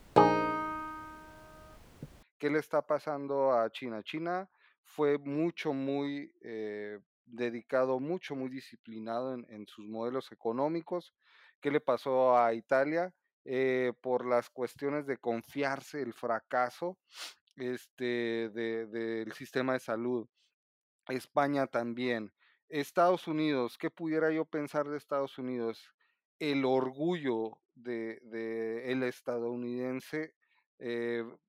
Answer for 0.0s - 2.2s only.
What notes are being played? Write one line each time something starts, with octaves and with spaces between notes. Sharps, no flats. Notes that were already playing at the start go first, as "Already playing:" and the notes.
A#1 D#4 G#4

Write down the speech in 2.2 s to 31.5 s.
¿Qué le está pasando a China? China fue mucho, muy eh, dedicado, mucho, muy disciplinado en, sus modelos económicos. ¿Qué le pasó a Italia? Eh, por las cuestiones de confiarse, el fracaso este, del sistema de salud. España también. Estados Unidos, ¿qué pudiera yo pensar de Estados Unidos? El orgullo del de, el estadounidense, eh,